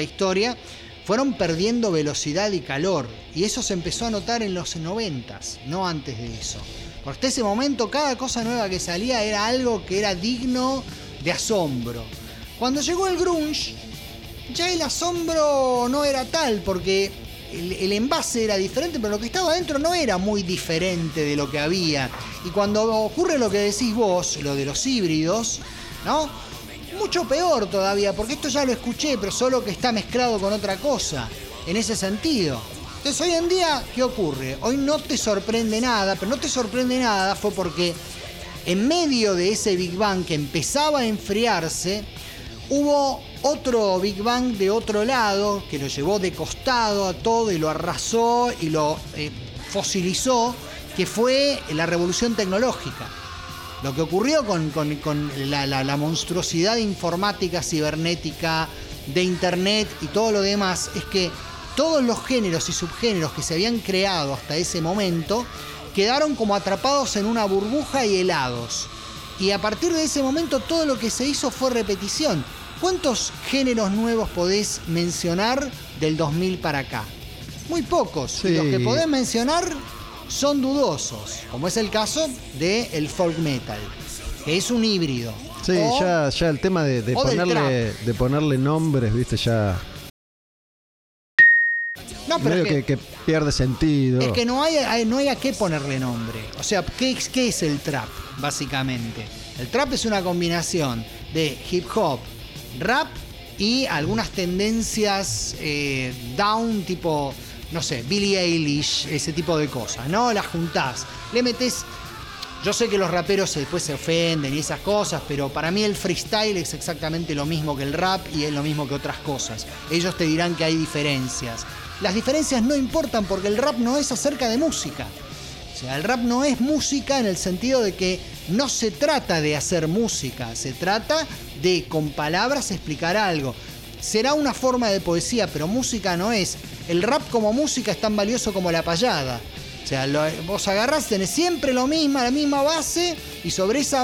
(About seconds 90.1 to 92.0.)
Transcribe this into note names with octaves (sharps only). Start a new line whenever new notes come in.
A#6